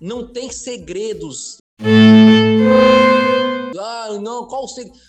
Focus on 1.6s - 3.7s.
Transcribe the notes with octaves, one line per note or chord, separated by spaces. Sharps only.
A2 A4
B3 B4 C5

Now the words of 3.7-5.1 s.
Ah, não, qual o segredo?